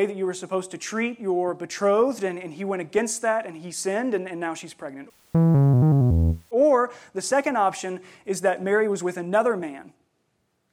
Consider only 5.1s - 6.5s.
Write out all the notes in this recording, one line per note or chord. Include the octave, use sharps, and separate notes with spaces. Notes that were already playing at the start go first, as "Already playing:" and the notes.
E3
C#3
B2
D#3
C#3
B2
E2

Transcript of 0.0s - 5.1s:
that you were supposed to treat your betrothed, and, and he went against that and he sinned, and, and now she's pregnant.